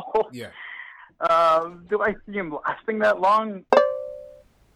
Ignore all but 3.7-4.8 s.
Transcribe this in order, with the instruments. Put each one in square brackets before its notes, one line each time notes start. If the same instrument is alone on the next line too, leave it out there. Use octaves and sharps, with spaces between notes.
[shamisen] C5 D5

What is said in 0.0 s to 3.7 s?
old. Yeah. Um, do I see him lasting that long?